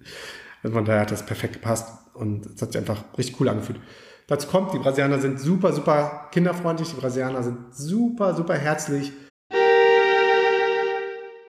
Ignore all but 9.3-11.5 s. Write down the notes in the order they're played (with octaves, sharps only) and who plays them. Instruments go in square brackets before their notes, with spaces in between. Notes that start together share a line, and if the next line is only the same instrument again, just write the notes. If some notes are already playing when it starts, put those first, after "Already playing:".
[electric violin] G4 A#4